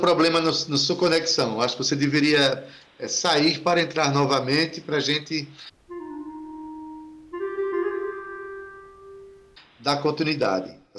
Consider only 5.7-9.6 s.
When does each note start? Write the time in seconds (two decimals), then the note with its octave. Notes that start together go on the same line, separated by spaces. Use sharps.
5.90 F4
6.00 D#4
6.10 D4
6.19 D#4
7.33 F4
7.40 G4
7.56 G4
7.73 F4
7.84 G#4
7.91 G4